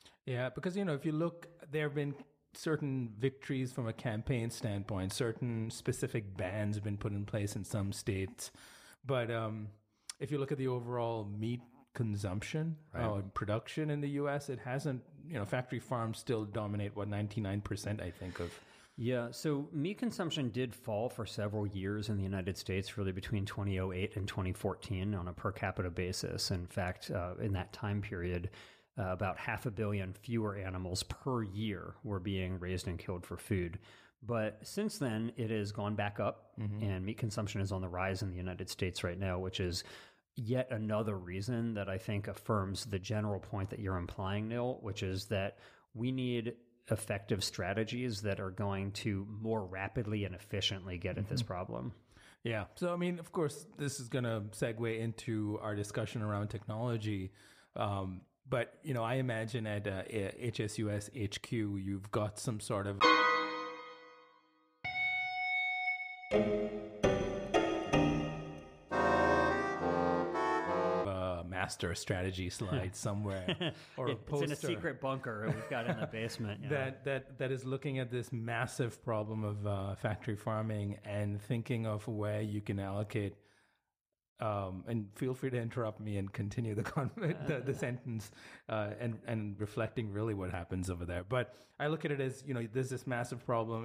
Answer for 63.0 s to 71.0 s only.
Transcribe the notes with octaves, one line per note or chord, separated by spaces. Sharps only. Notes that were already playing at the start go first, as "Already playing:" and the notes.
D#4 B4 C6 C#6 D#6
F#5
A2 G#3 C5
F#3 G3 C#4 F#4 B4 D5
E4 F#4 A4 C#5 D#5 F5
D#2 C4 D4 G5 A#5 D#6
E2 C#3 G3 D#4 F#4 C5
G4
F2 D#3 F3
E4 F#4 A4
F#2 F3